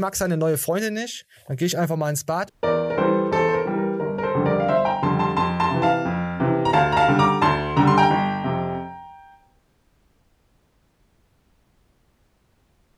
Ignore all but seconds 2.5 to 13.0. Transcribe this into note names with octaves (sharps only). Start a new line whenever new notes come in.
E2 A#4 D5
A#4
E3 G3 A4 C5
E2 A4 C5
C5
A#4
E3 G3
A#4
G1 A#4
A#4
A4 C5
F2 D3 G3
A#4 D5
F5
G1 C5 E5
G5 A#5
F2 D3 G3 A5 C6
A5 C6
F2 A5 C6
A5 C6
C3 E3
F5 A5
F2
C3 E3
A#5
D2 F5 A5
A#5
F5 A5
D3 G3
A#5 D6
D2 A5 C6
D3 G3 A#5
C6
G5 A#5
G1
F2 C3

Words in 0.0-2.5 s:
mag seine neue Freundin nicht, dann gehe ich einfach mal ins Bad